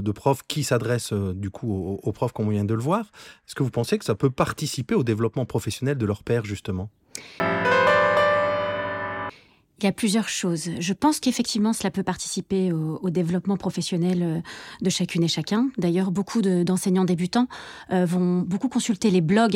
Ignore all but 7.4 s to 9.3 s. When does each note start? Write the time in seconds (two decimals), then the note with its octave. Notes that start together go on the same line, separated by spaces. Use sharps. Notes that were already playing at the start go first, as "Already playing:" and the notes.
Already playing: A1 G2 F3 E5
7.65 B4
7.71 C5
7.87 D5
8.17 D5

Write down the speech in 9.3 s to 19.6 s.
Il y a plusieurs choses. Je pense qu'effectivement, cela peut participer au, au développement professionnel euh, de chacune et chacun. D'ailleurs, beaucoup de- d'enseignants débutants euh, vont beaucoup consulter les blogs.